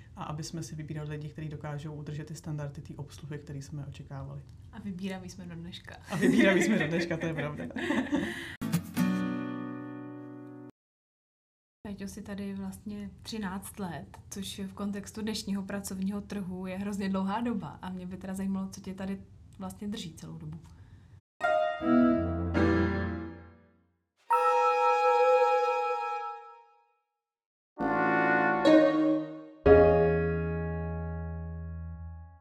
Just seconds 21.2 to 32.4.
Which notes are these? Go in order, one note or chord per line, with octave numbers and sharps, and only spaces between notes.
D#5 F5
B3 E4
F2
A#2 E3 G3
A#4 B4 G#5 A#5 E6
A1 D4 F4 F#4
D#3 D#4 C#5
E2 C#4 G#4 D#5 F5